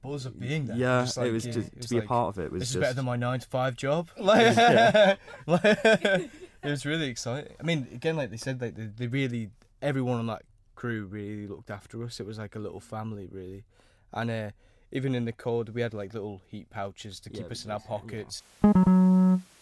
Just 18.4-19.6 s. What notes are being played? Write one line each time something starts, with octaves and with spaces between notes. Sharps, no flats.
G#3
F#3
F#3